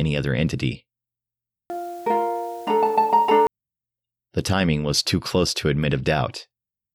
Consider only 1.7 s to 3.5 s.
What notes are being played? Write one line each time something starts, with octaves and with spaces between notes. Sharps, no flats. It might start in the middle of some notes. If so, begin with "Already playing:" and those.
Already playing: F4
F4 A#4
D4 A4 A#5
A5
A5
A#5
D4 A4 A#5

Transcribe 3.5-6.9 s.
The timing was too close to admit of doubt,